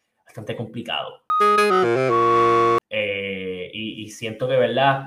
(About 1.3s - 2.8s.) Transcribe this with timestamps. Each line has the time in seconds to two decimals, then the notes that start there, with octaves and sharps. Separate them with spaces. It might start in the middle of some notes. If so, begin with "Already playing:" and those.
Already playing: D#6
1.41 G#3
1.58 G#3
1.71 F#3
1.84 A#2
1.96 C3
2.10 A#2 C#6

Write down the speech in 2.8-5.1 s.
Eh, y, siento que, ¿verdad?